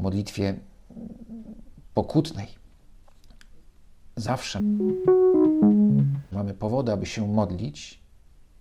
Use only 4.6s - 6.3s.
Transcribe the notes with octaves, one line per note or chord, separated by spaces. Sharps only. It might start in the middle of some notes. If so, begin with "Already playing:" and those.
Already playing: G#3
F#4
F#4
D#4
G#3
C#3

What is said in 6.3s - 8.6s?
mamy powody, aby się modlić,